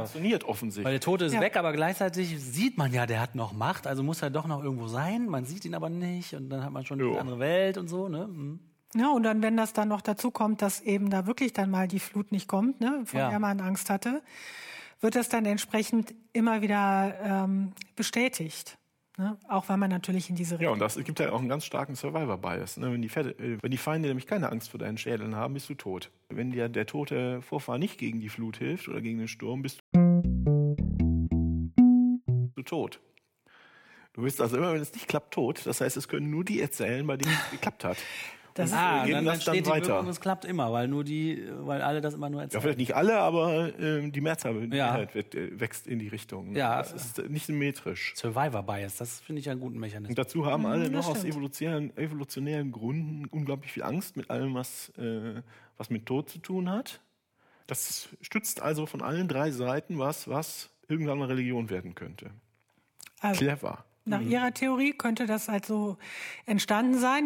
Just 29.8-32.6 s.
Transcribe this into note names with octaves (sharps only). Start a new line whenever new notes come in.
F3
B1
D3
D1
E2
E2
B3
B2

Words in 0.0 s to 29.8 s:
Funktioniert offensichtlich. Weil der Tote ist ja. weg, aber gleichzeitig sieht man ja, der hat noch Macht, also muss er doch noch irgendwo sein. Man sieht ihn aber nicht und dann hat man schon jo. eine andere Welt und so, ne? Mhm. Ja, und dann, wenn das dann noch dazu kommt, dass eben da wirklich dann mal die Flut nicht kommt, ne, von ja. der man Angst hatte, wird das dann entsprechend immer wieder ähm, bestätigt. Ne? Auch weil man natürlich in diese Richtung. Ja, und das gibt ja auch einen ganz starken Survivor-Bias. Ne? Wenn, die äh, wenn die Feinde nämlich keine Angst vor deinen Schädeln haben, bist du tot. Wenn dir der tote Vorfahr nicht gegen die Flut hilft oder gegen den Sturm, bist